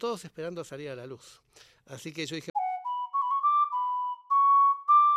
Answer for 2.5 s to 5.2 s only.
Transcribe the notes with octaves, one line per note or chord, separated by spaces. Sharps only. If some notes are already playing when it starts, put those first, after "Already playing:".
G#5
F#5
B5
C#6
B5
C#6
D6
B5
C#6
D6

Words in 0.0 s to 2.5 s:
todos esperando a salir a la luz. Así que yo dije,